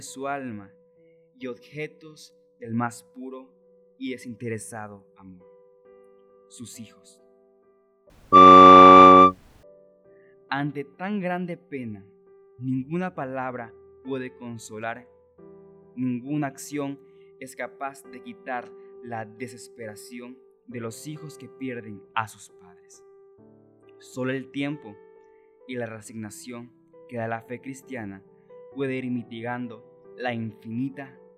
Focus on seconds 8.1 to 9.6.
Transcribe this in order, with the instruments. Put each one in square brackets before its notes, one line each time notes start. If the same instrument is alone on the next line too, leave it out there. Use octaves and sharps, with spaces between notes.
[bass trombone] F#2 [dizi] D6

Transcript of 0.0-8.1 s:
su alma y objetos del más puro y desinteresado amor, sus hijos.